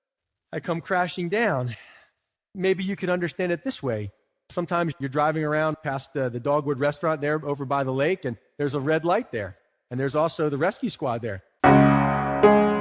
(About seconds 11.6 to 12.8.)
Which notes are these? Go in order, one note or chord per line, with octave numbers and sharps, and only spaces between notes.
C#2 C#3 G#3 F#4
G#3 G#4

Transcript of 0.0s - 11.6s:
I come crashing down. Maybe you could understand it this way. Sometimes you're driving around past the Dogwood restaurant there over by the lake, and there's a red light there. And there's also the rescue squad there.